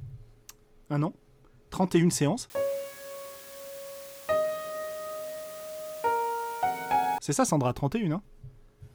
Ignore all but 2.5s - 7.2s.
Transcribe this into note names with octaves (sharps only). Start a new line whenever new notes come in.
C#5
D#5
A#4
F#5
G#5